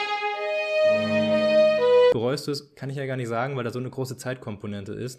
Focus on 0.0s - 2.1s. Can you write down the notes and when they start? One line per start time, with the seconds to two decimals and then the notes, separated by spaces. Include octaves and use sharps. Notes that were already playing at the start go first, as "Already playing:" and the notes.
Already playing: G#4
0.35 D#5
0.83 G#2 D#3 A3 D#4
1.32 D#5
1.80 B4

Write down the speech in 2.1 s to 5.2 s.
Bereust du es? Kann ich ja gar nicht sagen, weil da so eine große Zeitkomponente ist.